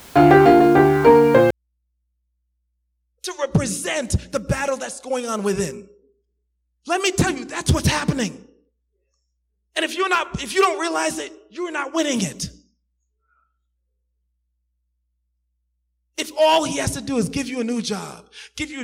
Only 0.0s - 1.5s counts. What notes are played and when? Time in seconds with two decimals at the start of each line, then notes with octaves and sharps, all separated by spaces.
0.16 D2 F4
0.31 G4
0.45 D3 A#3 F4
0.60 F4
0.75 D2 G4
1.05 D3 A#3 A#4
1.34 A#2 C5